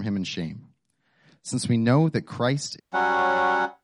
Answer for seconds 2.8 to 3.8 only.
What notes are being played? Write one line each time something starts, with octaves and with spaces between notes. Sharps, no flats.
F#3 G3 C#4 F#5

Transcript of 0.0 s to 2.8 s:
him in shame. Since we know that Christ